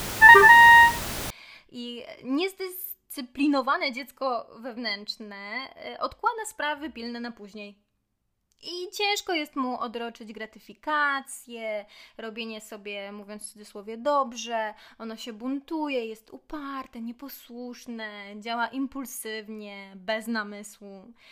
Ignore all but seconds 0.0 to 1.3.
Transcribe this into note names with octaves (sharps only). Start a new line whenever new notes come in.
A5
A#5
G4
A5
A#5